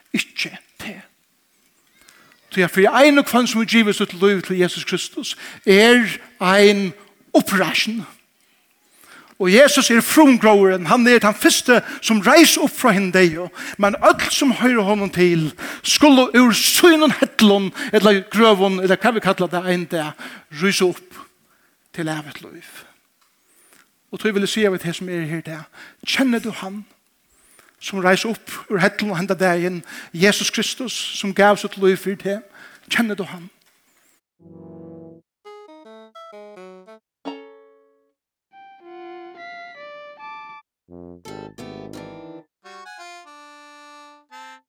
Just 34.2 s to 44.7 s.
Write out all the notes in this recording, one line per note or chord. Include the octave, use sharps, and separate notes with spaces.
F#2 A#2 E3
G#4
D#4
A3
E5
G#3
F#3
A3
C#4 A4 A#5
G5
F4 F#5
F5 B6
D5
A5 D6
F2
G#1 G3 A4
G#1 A3 B3 G4
D#3 E3 D4
G3 F#4 C#6
F#5 G#5
F4
D4
C4 A5